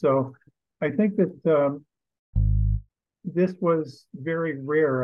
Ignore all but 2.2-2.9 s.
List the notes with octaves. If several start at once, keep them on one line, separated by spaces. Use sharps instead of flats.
G#1